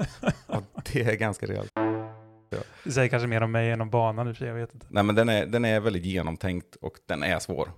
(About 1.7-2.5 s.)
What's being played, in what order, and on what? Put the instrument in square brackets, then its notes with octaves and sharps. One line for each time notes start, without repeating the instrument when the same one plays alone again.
[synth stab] A2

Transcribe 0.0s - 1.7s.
Och det är ganska rejält.